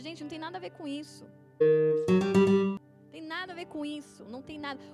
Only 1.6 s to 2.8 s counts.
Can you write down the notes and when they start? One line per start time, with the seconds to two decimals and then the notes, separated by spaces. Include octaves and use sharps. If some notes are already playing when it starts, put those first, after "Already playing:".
Already playing: D#3
2.08 F#3
2.21 G3
2.34 G3
2.47 G3